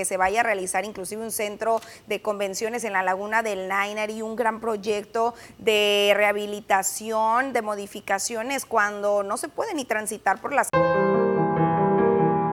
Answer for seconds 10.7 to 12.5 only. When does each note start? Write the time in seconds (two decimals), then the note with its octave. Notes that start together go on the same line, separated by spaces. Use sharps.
10.73 E3 C5
10.94 G3
11.14 A#3
11.36 E3
11.56 E3
11.77 G3
11.98 A#3
12.19 E3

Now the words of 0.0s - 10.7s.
se vaya a realizar inclusive un centro de convenciones en la laguna del Nainer y un gran proyecto de rehabilitación, de modificaciones, cuando no se puede ni transitar por las